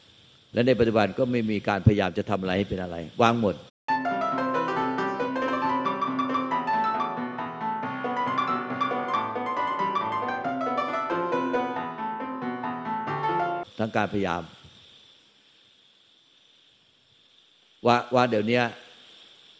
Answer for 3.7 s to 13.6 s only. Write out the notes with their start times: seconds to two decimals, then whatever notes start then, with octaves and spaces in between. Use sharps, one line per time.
3.88 C3 A5
4.05 F5
4.11 G3
4.21 E5
4.32 C3
4.38 C5
4.54 E3 B4
4.68 G4
4.76 C3 A4
4.98 G3 G4
5.20 C3 B4
5.36 C5
5.42 C4
5.48 C5
5.53 D5
5.62 C3 A5
5.69 B5
5.85 G3 D6
6.01 D6
6.07 C3
6.19 D6
6.29 C4 D6
6.51 E2 B5
6.67 A5
6.73 A3
6.84 E6
6.94 E2
7.00 D6
7.17 B2
7.38 E2
7.61 A3
7.83 C2
8.04 B3
8.17 B5
8.26 C2 C6
8.38 D6
8.48 B2 E6
8.70 C2
8.81 D6
8.91 B3
9.08 C6
9.13 A2 D6
9.35 B3
9.46 C6
9.57 D4 B5
9.67 C6
9.79 G3 B5
9.95 D6
10.01 A2
10.12 C6
10.22 B3
10.28 G5
10.44 C3 F5
10.61 E5
10.66 B3
10.77 D5
10.88 D4
10.93 E5
11.10 F3 C5
11.32 C3 B4
11.53 B3 B4
11.76 E2
11.98 A3
12.20 C4
12.42 B2
12.63 E2
12.85 A3
13.07 D2 G4
13.23 A4
13.29 F3
13.39 F5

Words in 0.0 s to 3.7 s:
และในปัจจุบันก็ไม่มีการพยายามจะทำอะไรให้เป็นอะไร วางหมด